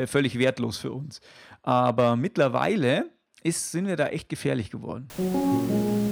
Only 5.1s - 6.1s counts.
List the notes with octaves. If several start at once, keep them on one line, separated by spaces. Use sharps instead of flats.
F#3
C#4
A#2
G#3